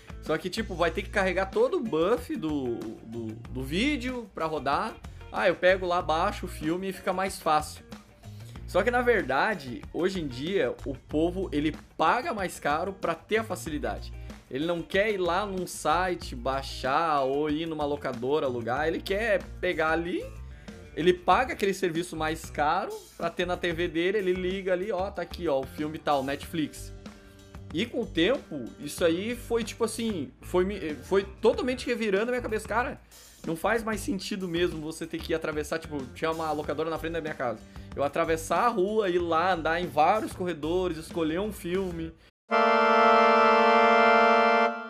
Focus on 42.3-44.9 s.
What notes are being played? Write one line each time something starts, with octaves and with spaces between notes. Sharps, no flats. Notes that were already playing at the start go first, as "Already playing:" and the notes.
A3 A#3 D5 E5 F5 C6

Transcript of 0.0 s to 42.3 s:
Só que, tipo, vai ter que carregar todo o buff do, do, do vídeo pra rodar. Ah, eu pego lá, baixo o filme e fica mais fácil. Só que na verdade, hoje em dia, o povo ele paga mais caro para ter a facilidade. Ele não quer ir lá num site baixar ou ir numa locadora alugar, ele quer pegar ali, ele paga aquele serviço mais caro para ter na TV dele, ele liga ali, ó, tá aqui, ó, o filme tal, Netflix. E com o tempo, isso aí foi tipo assim, foi, foi totalmente revirando a minha cabeça, cara não faz mais sentido mesmo você ter que atravessar, tipo, tinha uma locadora na frente da minha casa. Eu atravessar a rua, ir lá, andar em vários corredores, escolher um filme,